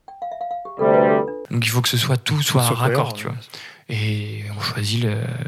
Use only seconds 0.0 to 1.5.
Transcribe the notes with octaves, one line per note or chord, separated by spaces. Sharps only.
G5
F5
E5
F5
F5
G4
D2 C3 G3 A4
B4
A4
F4
D4